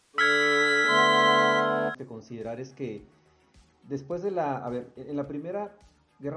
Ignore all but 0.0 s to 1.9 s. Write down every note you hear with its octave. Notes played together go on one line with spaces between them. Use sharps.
D3 E6 F6 G#6 B6
D3 A3 B3 C6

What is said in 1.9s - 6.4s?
que considerar es que después de la, a ver, en la primera guerra